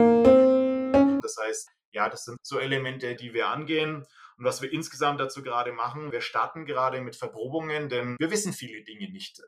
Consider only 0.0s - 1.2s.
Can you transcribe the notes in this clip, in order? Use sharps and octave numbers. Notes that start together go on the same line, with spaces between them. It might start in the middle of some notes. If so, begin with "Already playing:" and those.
Already playing: A#3
C4
C#4